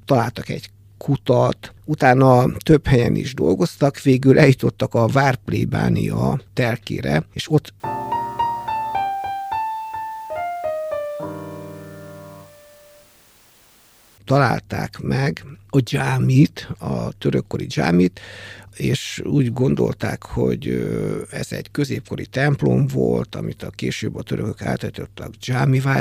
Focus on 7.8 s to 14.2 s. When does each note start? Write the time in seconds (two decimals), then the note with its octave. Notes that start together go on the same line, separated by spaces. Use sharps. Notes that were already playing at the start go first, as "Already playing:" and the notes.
7.84 C2 A#2 A5
8.12 A#5
8.39 A#5
8.68 A5
8.95 G5
9.24 G5
9.52 A5
9.94 A5
10.30 D#5
10.36 F5
10.64 D#5
10.91 D5
11.20 G2 D#3